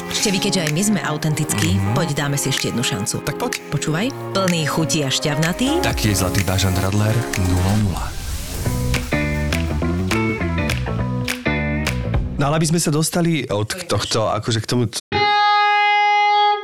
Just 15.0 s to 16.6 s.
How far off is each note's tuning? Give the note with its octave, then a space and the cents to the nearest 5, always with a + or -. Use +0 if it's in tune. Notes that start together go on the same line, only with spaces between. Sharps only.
G#4 -5